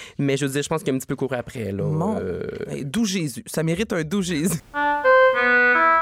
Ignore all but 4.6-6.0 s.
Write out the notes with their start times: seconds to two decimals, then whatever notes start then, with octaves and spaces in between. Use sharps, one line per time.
4.75 D4
5.04 C5
5.35 B3
5.75 E4